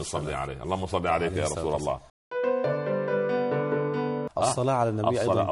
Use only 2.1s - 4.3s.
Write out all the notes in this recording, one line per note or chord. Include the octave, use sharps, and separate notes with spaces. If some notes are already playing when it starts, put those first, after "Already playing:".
B4
B3 C5
D3 D5
G3 C5
G3 B4
B3
D3
D3
B3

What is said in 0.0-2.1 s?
يصلي عليه. اللهم صل عليك يا رسول الله.